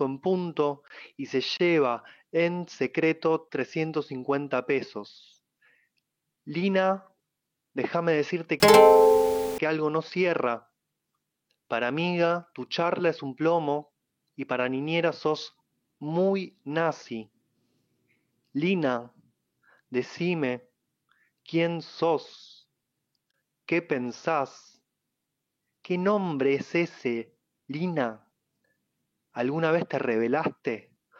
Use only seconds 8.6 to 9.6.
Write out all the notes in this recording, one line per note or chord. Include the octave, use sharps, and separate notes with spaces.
G#3
A4
C4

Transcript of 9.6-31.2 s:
que algo no cierra. Para amiga, tu charla es un plomo y para niñera sos muy nazi. Lina, decime, ¿quién sos? ¿Qué pensás? ¿Qué nombre es ese, Lina? ¿Alguna vez te revelaste